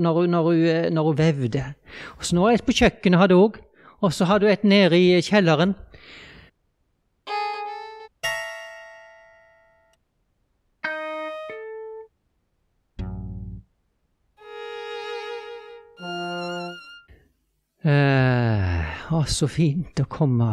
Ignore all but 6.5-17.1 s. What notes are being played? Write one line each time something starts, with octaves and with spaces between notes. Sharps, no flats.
G#4 A4
A4
E5 F5 A5 A#5 C#6
D#4 D#5 G6
A4
A1 F#2
G#4 A#4
F3 F6